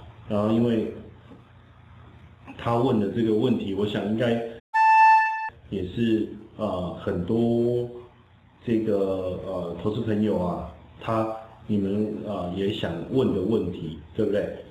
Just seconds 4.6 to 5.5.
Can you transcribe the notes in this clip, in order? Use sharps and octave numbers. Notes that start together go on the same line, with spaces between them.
A5